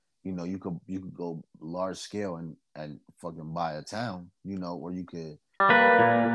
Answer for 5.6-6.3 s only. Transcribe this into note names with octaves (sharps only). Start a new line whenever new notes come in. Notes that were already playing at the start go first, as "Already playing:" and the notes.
Already playing: G3
A#3 B4
A#2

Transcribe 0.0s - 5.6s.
You know, you could you could go large scale and and fucking buy a town. You know, or you could